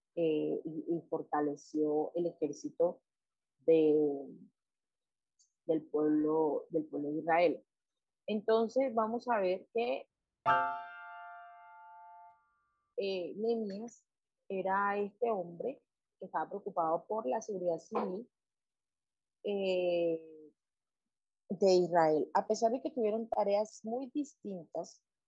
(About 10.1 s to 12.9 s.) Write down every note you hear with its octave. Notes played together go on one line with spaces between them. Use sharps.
F5 A5 D6 E6 F6 G6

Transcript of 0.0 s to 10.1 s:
eh, y, fortaleció el ejército de, del, pueblo, del pueblo de Israel. Entonces vamos a ver que